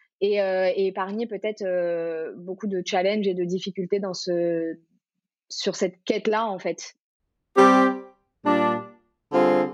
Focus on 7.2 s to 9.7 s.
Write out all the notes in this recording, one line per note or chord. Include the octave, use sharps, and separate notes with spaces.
G3 C4 G4
A#2 G3 D4
D3 G3 C4 F4 G#4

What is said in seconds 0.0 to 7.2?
et, euh, et épargner peut-être euh, beaucoup de challenges et de difficultés dans ce sur cette quête là en fait.